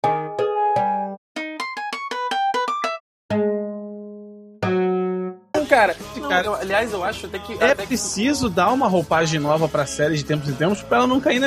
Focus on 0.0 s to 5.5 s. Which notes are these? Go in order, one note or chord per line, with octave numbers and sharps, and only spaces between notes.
D#3 G#4 D#5 G#5
G#4 A4 B4 D#5
G#5
G3 D5
D#4
C6
G#5
C#6
B4
G5
B4
D6
E5
G#3
F#3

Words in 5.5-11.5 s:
Não, cara. Não, cara eu, aliás, eu acho até que. É até preciso que... dar uma roupagem nova pra série de tempos em tempos pra ela não cair na